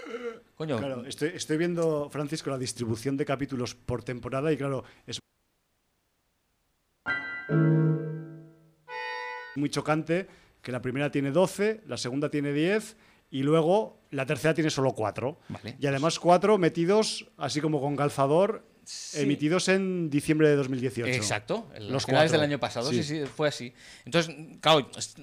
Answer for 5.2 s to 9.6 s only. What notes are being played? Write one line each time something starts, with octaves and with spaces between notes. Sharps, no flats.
F6 G6 B6
D#3 A3 C#4 E4
A4 B4 A#5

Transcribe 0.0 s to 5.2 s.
Coño, Claro, estoy, estoy viendo, Francisco, la distribución de capítulos por temporada y claro, es